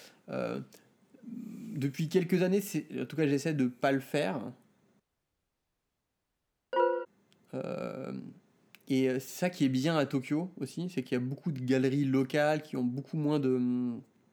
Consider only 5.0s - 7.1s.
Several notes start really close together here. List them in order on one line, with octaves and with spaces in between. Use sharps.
C5 F4 B4